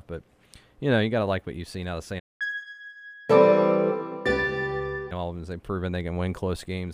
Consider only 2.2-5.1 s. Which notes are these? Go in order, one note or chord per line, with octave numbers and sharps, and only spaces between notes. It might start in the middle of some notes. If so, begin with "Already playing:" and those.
G#6
E3 G3 C4 A4 D6
C#2 G4 B4 A6